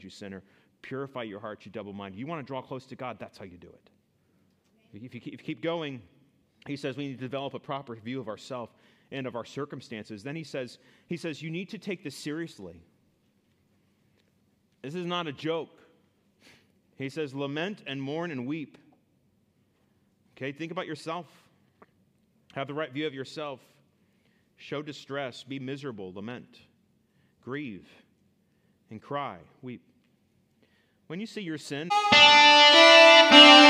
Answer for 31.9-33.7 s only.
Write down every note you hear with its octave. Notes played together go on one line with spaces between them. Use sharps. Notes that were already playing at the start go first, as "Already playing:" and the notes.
Already playing: G#4
D4
E4
C4 D4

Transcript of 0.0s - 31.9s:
you sinner. Purify your heart, you double minded. You want to draw close to God, that's how you do it. If you keep going, he says we need to develop a proper view of ourselves and of our circumstances. Then he says, he says, you need to take this seriously. This is not a joke. He says, lament and mourn and weep. Okay, think about yourself. Have the right view of yourself. Show distress, be miserable, lament, grieve, and cry, weep. When you see your sin,